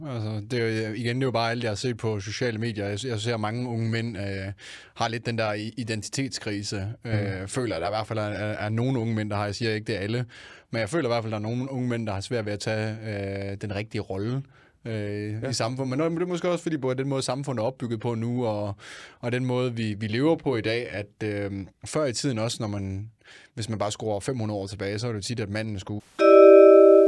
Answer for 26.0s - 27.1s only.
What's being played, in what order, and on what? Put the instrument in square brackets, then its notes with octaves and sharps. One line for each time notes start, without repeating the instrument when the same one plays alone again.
[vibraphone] E4 G4 D5 D#5 E6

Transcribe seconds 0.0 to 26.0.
Altså, det er, igen, det er jo bare alt, jeg har set på sociale medier. Jeg, jeg ser, at mange unge mænd øh, har lidt den der identitetskrise. Mm. Øh, føler, at der i hvert fald er, er, er nogle unge mænd, der har, jeg siger ikke, det er alle, men jeg føler i hvert fald, at der er nogle unge mænd, der har svært ved at tage øh, den rigtige rolle øh, ja. i samfundet. Men det er måske også, fordi på den måde, samfundet er opbygget på nu, og, og den måde, vi, vi lever på i dag, at øh, før i tiden også, når man hvis man bare skruer 500 år tilbage, så er det jo tit, at manden skulle